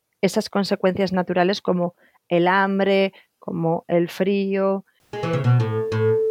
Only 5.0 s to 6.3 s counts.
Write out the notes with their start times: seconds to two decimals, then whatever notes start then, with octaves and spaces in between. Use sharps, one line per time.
5.13 G#3
5.23 E3
5.33 C#3
5.44 B2
5.60 A2
5.92 A2